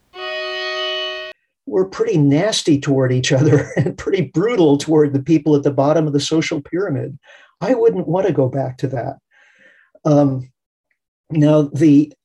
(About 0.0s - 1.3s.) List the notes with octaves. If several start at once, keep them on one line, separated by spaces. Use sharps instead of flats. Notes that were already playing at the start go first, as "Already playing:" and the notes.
F#4 D#5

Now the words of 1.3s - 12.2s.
were pretty nasty toward each other and pretty brutal toward the people at the bottom of the social pyramid. I wouldn't want to go back to that. Um, now, the